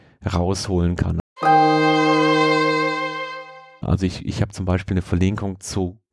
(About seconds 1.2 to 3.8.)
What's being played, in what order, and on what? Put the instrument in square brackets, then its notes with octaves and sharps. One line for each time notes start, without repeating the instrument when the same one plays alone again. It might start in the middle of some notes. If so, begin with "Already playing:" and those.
[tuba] D#3 [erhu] C5 [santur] G5 D#6